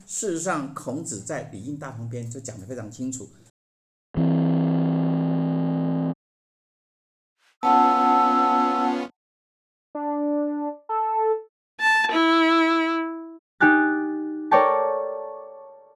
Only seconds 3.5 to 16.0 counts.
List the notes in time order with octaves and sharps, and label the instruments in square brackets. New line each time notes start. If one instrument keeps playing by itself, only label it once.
[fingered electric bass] E3 C4
[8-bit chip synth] B3 C#4 F4 [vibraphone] F#5 A5 [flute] E6
[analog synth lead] D4
A4
[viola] A5
E4
[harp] D#4 G4 G#5 F#6 A6
A4 A#4 C#5 D5 G5 A5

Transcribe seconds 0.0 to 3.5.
事实上，孔子在《礼运大同篇》就讲得非常清楚